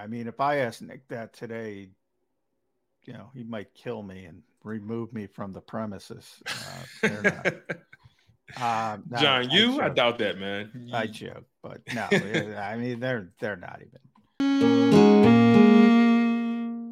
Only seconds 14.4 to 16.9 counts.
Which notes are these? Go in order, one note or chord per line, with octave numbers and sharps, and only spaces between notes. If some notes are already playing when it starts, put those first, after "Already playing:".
Already playing: C#4
A#2
G#3 D#4 F#4
A#2 A#3
G#3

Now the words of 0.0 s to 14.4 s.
I mean, if I asked Nick that today, you know, he might kill me and remove me from the premises. Uh, uh, no, John, you? I, I, doubt that, man. I joke, but no, I mean, they're they're not even.